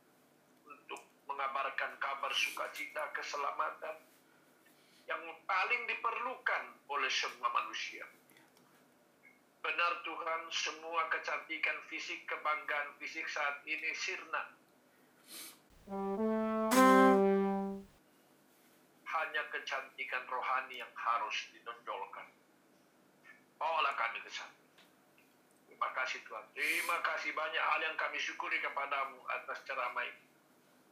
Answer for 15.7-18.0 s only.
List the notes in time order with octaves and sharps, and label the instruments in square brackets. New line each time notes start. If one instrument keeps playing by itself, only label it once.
[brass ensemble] G3
A3
[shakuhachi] B3
[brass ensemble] G3 [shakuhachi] C4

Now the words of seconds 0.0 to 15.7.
untuk mengabarkan kabar sukacita keselamatan yang paling diperlukan oleh semua manusia. Benar Tuhan, semua kecantikan fisik, kebanggaan fisik saat ini sirna.